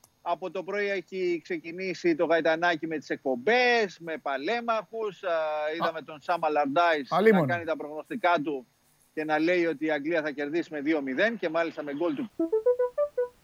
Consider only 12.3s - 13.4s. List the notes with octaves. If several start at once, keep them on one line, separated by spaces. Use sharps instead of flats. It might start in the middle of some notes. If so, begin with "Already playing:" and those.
E4
A4
B4
B4
D5
B4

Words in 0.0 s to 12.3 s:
Από το πρωί έχει ξεκινήσει το γαϊτανάκι με τις εκπομπές, με παλέμαχους. Α, είδαμε τον Σάμα Λαρντάις να Αλίμονο. κάνει τα προγνωστικά του και να λέει ότι η Αγγλία θα κερδίσει με 2-0 και μάλιστα με γκολ του